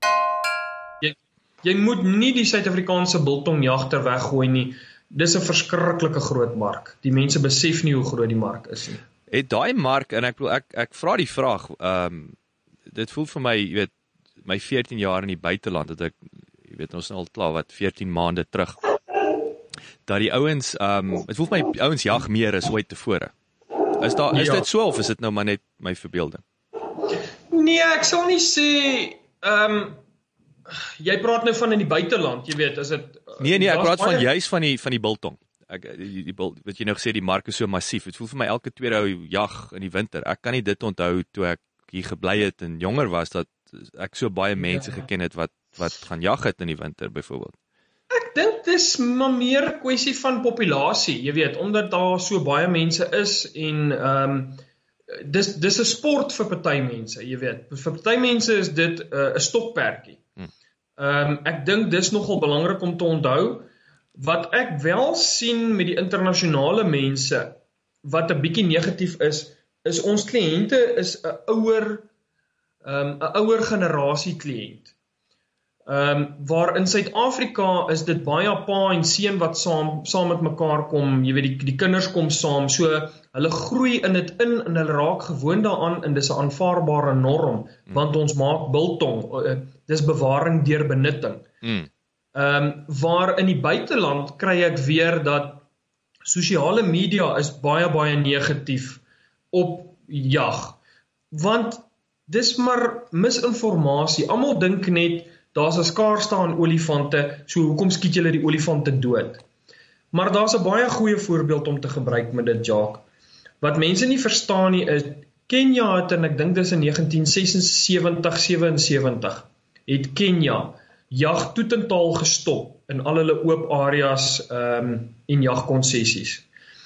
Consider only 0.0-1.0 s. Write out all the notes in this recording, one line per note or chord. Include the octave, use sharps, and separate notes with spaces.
D#5 F5 G#5 C6 F#6
F6 G#6 D7 E7 F7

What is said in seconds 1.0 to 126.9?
Jy, Jy moet nie die Suid-Afrikaanse biltongjagter weggooi nie. Dis 'n verskriklike groot mark. Die mense besef nie hoe groot die mark is nie. Het daai mark en ek wil ek ek vra die vraag, ehm um, dit voel vir my, jy weet, my 14 jaar in die buiteland het ek jy weet ons nou al klaar wat 14 maande terug dat die ouens ehm um, dit voel my ouens jag meer as ooit tevore. Is daar is ja. dit so of is dit nou maar net my verbeelding? Nee, ek sal nie sê ehm um, jy praat nou van in die buiteland, jy weet, is dit Nee nee, ek praat van juis van die van die biltong. Ek die, die bil wat jy nou gesê die mark is so massief. Dit voel vir my elke tweede ou jag in die winter. Ek kan nie dit onthou toe ek hier gebly het en jonger was dat ek so baie mense ja. geken het wat wat gaan jag het in die winter byvoorbeeld. Ek dink dis maar meer kwessie van populasie, jy weet, omdat daar so baie mense is en ehm um, dis dis 'n sport vir party mense, jy weet. Vir party mense is dit uh, 'n uh, stokperdjie. Hm. Ehm um, ek dink dis nogal belangrik om te onthou wat ek wel sien met die internasionale mense wat 'n bietjie negatief is, is ons kliënte is 'n ouer ehm um, 'n ouer generasie kliënt. Ehm um, waar in Suid-Afrika is dit baie pa en seun wat saam saam met mekaar kom, jy weet die die kinders kom saam. So hulle groei in dit in en hulle raak gewoond daaraan en dis 'n aanvaarbare norm mm. want ons maak biltong. Uh, dis bewaring deur benutting. Hmm. Ehm um, waar in die buiteland kry ek weer dat sosiale media is baie baie negatief op jag. Want dis maar misinformasie. Almal dink net Daar's 'n skaarste aan olifante, so hoekom skiet julle die olifante dood? Maar daar's 'n baie goeie voorbeeld om te gebruik met dit, Jacques. Wat mense nie verstaan nie is Kenia het en ek dink dis in 1976-77 het Kenia jag totaal gestop in al hulle oop areas ehm um, en jagkonsessies.